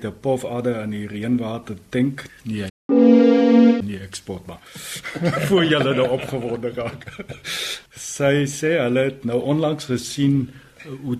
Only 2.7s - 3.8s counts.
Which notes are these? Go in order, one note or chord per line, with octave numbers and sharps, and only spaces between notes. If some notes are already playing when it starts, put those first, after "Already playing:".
A#3 C#4 G#4 B4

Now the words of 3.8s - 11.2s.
nee, eksport maar. Voor julle nou opgewonde raak. sy sê hulle het nou onlangs gesien hoe